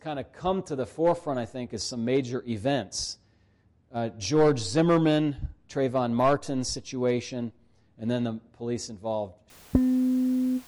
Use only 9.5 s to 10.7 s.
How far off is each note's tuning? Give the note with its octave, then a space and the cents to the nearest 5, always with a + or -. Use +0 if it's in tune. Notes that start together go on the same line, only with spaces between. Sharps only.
C4 -45